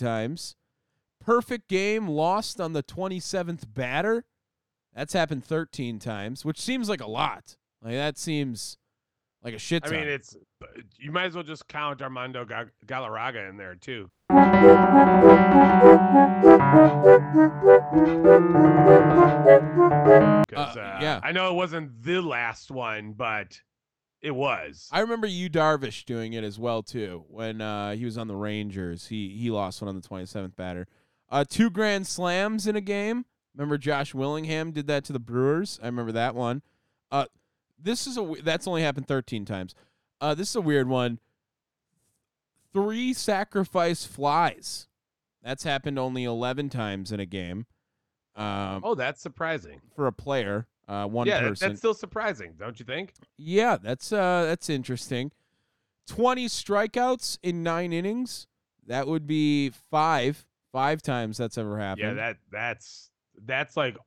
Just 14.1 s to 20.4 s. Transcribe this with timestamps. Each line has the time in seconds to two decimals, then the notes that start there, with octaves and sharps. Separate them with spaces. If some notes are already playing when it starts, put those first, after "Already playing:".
14.30 F#3 C#4
14.37 G3
14.46 F#3
14.53 G3
14.60 F#3 E4 G4 B4
14.68 G3
14.75 F#3
14.83 G3
14.91 F#3 C#4
14.98 G3
15.07 F#3
15.14 G3
15.20 F#3 E4 G4 B4
15.29 G3
15.37 F#3
15.51 F#3 C#4
15.61 G3
15.70 F#3
15.81 E4 G4 B4
16.11 C#4
16.43 E4 G4 B4
16.60 C#3
16.72 D3 D#4
17.02 G4 B4 D5
17.33 D#4
17.63 G4 B4 D5
17.93 E3 D#4
18.24 F3 G4 B4 D5
18.54 D3 D#4
18.65 D#3
18.77 D3
18.84 D#3 G4 B4 D5
18.99 D3
19.10 D#3 F4
19.21 D3
19.44 G#4 C#5 E5
19.75 F4
19.91 D3
20.05 D#3 G#4 C#5 E5
20.21 G#3